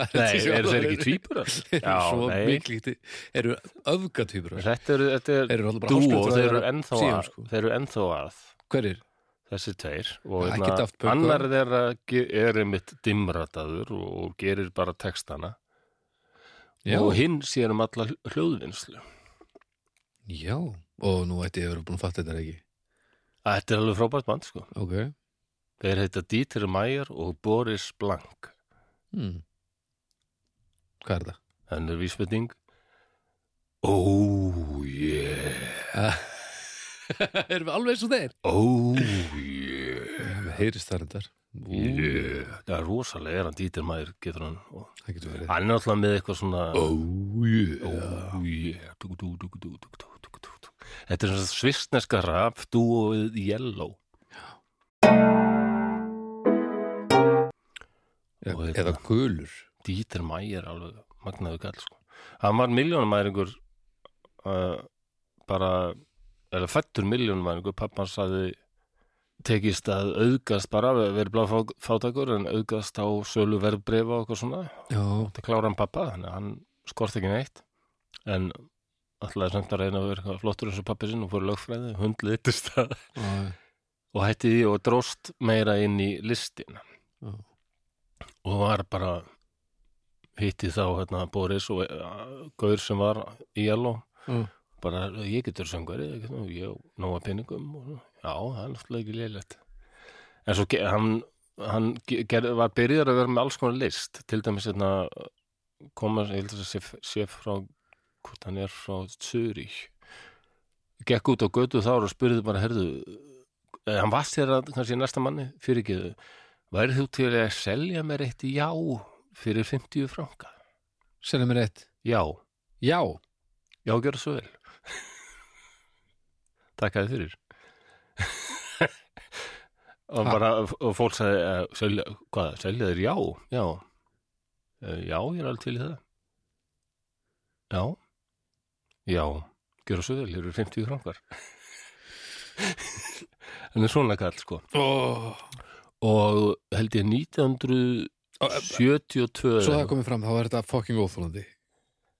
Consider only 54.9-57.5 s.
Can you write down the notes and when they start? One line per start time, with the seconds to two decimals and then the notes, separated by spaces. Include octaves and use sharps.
55.03 C2 G3 A3 D#5 D#7
56.45 G#3 B3 E4
57.10 C3 C#4 G4 A#4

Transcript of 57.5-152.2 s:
Eða, eða gulur. Dítir maður alveg magnaðu gæl sko. hann var miljónumæringur uh, bara, eða fættur miljónumæringur pappan saði tekist að auðgast bara verið blá fátakur en auðgast á sölu verðbrefa og eitthvað svona. Já, þetta klára hann pappa, þannig að hann skort ekki neitt. En alltaf samt að reyna að vera flottur eins og pappi sinn og fór lögfræði, hundliðtist það já, og hætti því og dróst meira inn í listin. Já. og var bara hitti þá hérna Boris og uh, Gaur sem var í Jalló já, bara ég getur söngvari ég nóga pinningum já, það er náttúrulega ekki lélætt en svo hann, hann ge- ger, var byrjar að vera með alls konar list. Til dæmis hérna koma, ég held að það sé, sé frá hvort hann er frá Zurich gekk út á götu þar og spurði bara herðu, eh, hann var sér að kannski næsta manni? Fyrir ekki værið þú til að selja mér eitt já fyrir 50 franka? Selja mér eitt? Já, já, já, gjör svo vel takk að þið fyrir. Og bara og fólk sagði uh, selja, hvað, selja þér já? Já, uh, já, ég er alveg til í það. Já. Já, gjör svo vel, hér eru 50 frankar. Hann er svona kall sko. Oh. og held ég 1972 svo það komið fram, þá er þetta fucking óþólandi